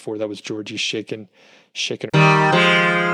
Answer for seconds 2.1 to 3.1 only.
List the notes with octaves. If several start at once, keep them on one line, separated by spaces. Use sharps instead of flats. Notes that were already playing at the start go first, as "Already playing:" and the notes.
D#3 G3
F3 G#3